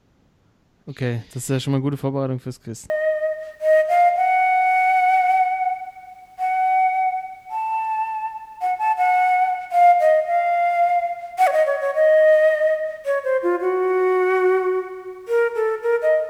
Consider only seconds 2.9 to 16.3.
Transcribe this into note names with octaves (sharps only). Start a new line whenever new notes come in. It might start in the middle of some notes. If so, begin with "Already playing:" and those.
Already playing: D#5
D#5
F5
F#5
F#5
A5
F#5
A5
F#5
F5
D#5
F5
F#5
C#5
D#5
C#5
C#5
D#5
C#5
C5
F4
F#4
A#4
A4
A#4
D#5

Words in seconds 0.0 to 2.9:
Okay, das ist ja schon mal eine gute Vorbereitung fürs Quiz.